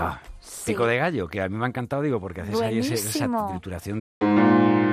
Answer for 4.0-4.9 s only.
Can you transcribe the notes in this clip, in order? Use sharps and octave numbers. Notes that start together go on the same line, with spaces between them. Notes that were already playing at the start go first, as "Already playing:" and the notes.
G#2
A#2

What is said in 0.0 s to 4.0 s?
Ah, Sí. Pico de gallo, que a mí me ha encantado, digo, porque haces ahí esa trituración